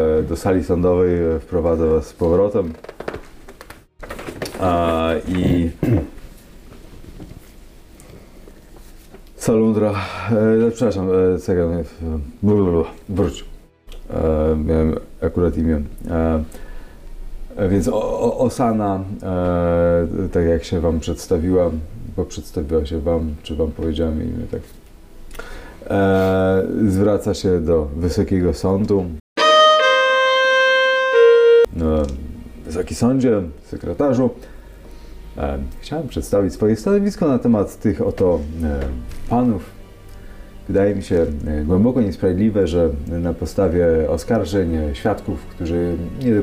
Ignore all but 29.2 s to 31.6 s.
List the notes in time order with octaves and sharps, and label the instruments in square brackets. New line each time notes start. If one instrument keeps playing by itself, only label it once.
[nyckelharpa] D#5
C5
A#4